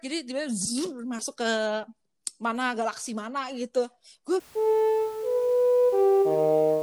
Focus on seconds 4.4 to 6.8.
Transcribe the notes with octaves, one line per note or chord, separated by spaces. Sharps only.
A4
B4
G4
D#3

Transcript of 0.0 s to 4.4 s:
jadi tiba masuk ke mana galaksi mana gitu. Gue